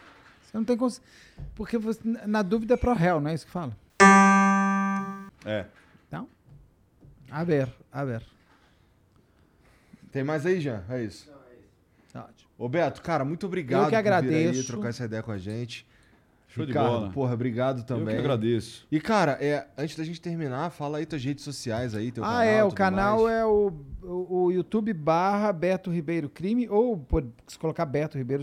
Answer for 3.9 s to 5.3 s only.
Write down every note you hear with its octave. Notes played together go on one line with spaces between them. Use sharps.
G3